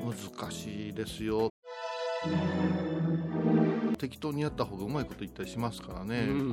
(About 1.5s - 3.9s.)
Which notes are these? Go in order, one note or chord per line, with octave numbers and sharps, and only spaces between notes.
B4 E5 A5 B5
F2 D#3 E3 F#3 D#4 A6
E3
E3 A3 A#3 D#4 G4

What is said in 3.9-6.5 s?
適当にやった方がうまいこと言ったりしますからね、うん。